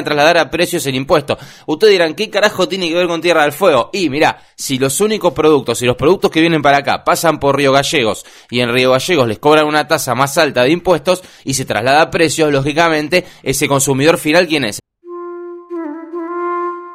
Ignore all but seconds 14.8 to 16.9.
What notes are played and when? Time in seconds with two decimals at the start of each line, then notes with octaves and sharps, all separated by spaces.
15.04 F4
15.70 F4
15.76 E4
15.85 D4
15.94 E4
16.12 F4
16.19 E4
16.28 F4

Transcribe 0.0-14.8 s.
trasladar a precios el impuesto. Ustedes dirán, ¿qué carajo tiene que ver con Tierra del Fuego? Y mira, si los únicos productos, si los productos que vienen para acá pasan por Río Gallegos y en Río Gallegos les cobran una tasa más alta de impuestos y se traslada a precios, lógicamente, ese consumidor final, ¿quién es?